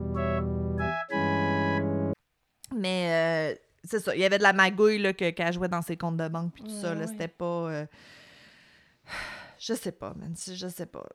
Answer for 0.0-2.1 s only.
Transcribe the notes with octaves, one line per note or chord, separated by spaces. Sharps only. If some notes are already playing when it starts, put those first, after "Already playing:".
Already playing: E2 B2 G3
C#5 E5
E5 G#5
G2 E3 G#3 C#4 G#5 B5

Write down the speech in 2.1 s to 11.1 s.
Mais euh, c'est ça, il y avait de la magouille là, que- qu'elle jouait dans ses comptes de banque puis tout ça. Ouais, là, ouais. C'était pas... euh, Je sais pas, man. Je sais pas.